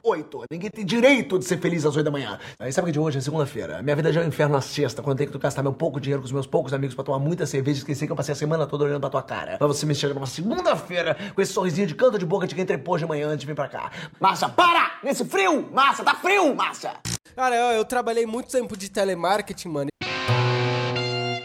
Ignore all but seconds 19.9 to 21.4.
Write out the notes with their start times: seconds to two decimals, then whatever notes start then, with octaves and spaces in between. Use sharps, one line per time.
20.02 C4 F#4
20.28 B2
20.96 F5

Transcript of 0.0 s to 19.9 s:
8. Ninguém tem direito de ser feliz às 8 da manhã. Aí sabe que de hoje é segunda-feira. Minha vida já é um inferno na sexta, quando eu tenho que gastar meu pouco dinheiro com os meus poucos amigos pra tomar muita cerveja e esquecer que eu passei a semana toda olhando pra tua cara. Pra você me chegar numa segunda-feira com esse sorrisinho de canto de boca de quem trepou de manhã antes de vir pra cá. Márcia, para! Nesse frio! Márcia, tá frio, Márcia! Cara, eu, eu trabalhei muito tempo de telemarketing, mano.